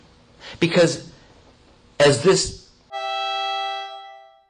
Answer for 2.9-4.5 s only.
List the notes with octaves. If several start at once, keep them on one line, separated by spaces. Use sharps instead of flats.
G4 E5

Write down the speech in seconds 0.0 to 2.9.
Because as this